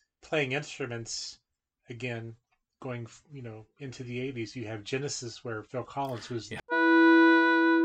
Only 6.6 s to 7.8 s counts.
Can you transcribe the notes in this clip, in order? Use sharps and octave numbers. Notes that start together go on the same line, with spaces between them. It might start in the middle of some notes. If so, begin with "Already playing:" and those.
E4 B4